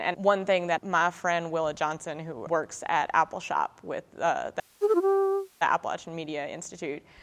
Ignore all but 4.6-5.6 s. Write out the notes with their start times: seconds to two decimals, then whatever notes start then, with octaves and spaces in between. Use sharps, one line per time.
4.82 G#4
4.88 A4
4.95 F4
5.02 G4